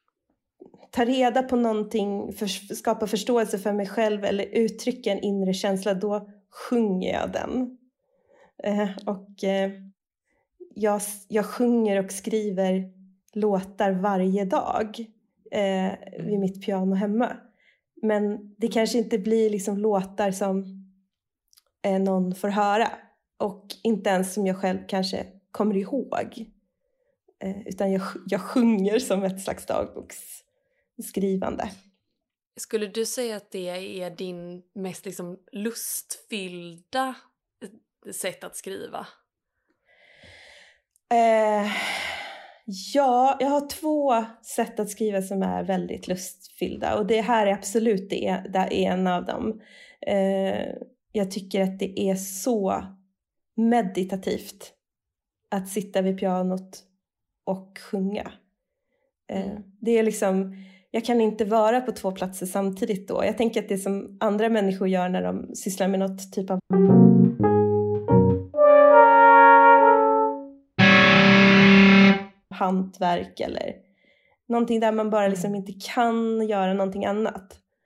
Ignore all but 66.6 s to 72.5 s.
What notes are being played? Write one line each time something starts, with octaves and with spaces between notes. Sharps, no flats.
F#3 G4
C3 F#3 A3 A#3
G#2 G#4
F#2 B2 C#4 A#4
C#4 D5
A#4
C#5
A4
G3 C#5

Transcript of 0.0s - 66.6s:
ta reda på någonting, för, skapa förståelse för mig själv eller uttrycka en inre känsla, då sjunger jag den. Eh, och eh, jag, jag sjunger och skriver låtar varje dag eh, vid mitt piano hemma. Men det kanske inte blir liksom låtar som eh, någon får höra och inte ens som jag själv kanske kommer ihåg. Eh, utan jag, jag sjunger som ett slags dagboks dagboksskrivande. Skulle du säga att det är din mest liksom lustfyllda sätt att skriva? Eh, ja, jag har två sätt att skriva som är väldigt lustfyllda och det här är absolut det, det är en av dem. Eh, jag tycker att det är så meditativt att sitta vid pianot och sjunga. Eh, Mm. det är liksom, jag kan inte vara på två platser samtidigt då. Jag tänker att det som andra människor gör när de sysslar med något typ av